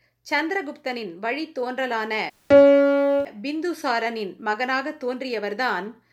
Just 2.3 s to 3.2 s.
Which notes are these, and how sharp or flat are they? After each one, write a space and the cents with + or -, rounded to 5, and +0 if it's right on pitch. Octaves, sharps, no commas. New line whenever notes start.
C#4 +20